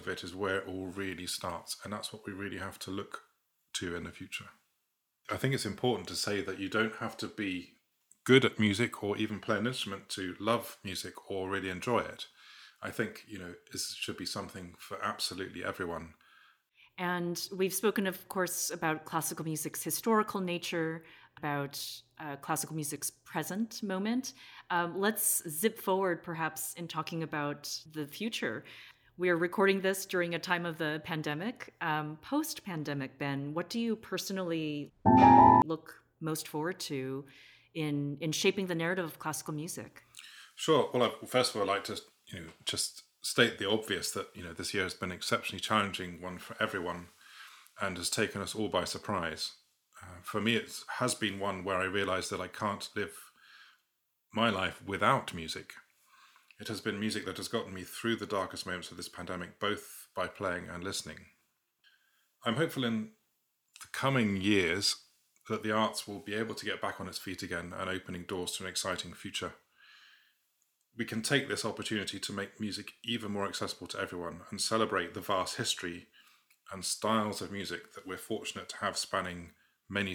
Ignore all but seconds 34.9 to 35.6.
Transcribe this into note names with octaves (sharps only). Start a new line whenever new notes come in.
A#2 G3 C4 G5 A5
G#5 A#5
A5 B5